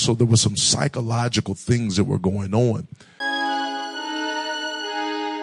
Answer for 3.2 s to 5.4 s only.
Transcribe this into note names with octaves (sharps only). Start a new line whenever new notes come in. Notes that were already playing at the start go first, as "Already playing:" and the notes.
Already playing: C#4 E4 G#4 G#6
F#6
D#4 A4
D#4 G#4